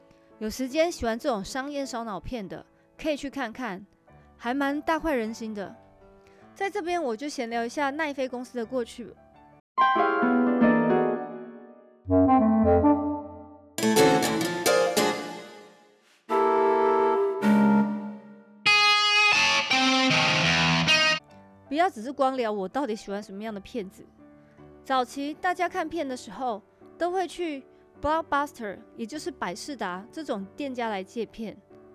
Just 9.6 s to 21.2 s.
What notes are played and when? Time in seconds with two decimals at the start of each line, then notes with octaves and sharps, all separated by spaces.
9.78 G5 B5 C6
9.95 E4 G4 G#4 C#5 F5
10.22 B3
10.47 D4
10.60 E3 A#3 D4 A4 D5 D#5
10.89 F#4 G#4
12.07 F#2
12.27 C4
12.39 A3
12.64 F2
12.83 D4
13.78 A3 E4
13.96 D3 E3 C4 C#4 F#4 A4
14.22 D2 G#2 D3 E3
14.41 F3 F4
14.66 G#4 A#4 C5 D5 F5 G#5
14.97 F3 G#3 D4 F#4 G#4
16.30 A#3 E4 G4 A4
17.42 C#3 G#3 D4 A#4
18.67 G#4
19.33 C#5 A5
19.71 C4 G5
20.11 D#3 F3
20.43 E2
20.88 D#4